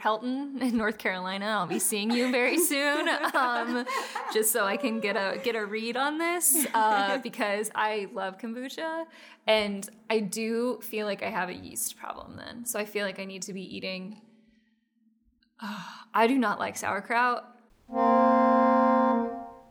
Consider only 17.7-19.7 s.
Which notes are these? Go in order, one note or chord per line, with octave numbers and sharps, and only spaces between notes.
A#3 C4